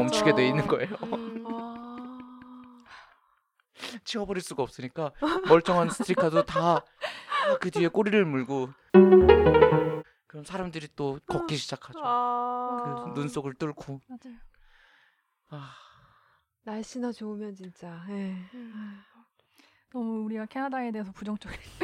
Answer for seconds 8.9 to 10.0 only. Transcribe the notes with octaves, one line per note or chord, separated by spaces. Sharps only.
G3 F#4
F#4
D#2
G#4 A#4
D#3 B4
A#4
A4 B4
D#3